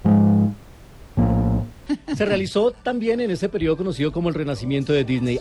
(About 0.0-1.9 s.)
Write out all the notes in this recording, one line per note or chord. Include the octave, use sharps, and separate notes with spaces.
G#2 F3 G#3
A#1 A2 F3 A#3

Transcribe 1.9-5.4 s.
Se realizó también en ese periodo conocido como el Renacimiento de Disney.